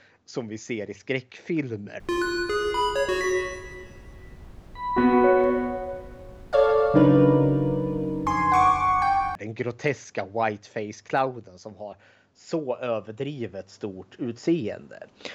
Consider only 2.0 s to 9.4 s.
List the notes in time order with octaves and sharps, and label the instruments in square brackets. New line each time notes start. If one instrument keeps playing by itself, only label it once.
[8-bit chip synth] F4
F#6
G#4
B5
C#5
F#4
B6
[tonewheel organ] B5
[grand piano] B3 F#4
[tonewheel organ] C#5
[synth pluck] A4 C#5 D5 F5
C#3 F#3 D4 D#4 A#4 B4
F2 G#5 C6
F#5 C#6 D6
G5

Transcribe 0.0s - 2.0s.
som vi ser i skräckfilmer.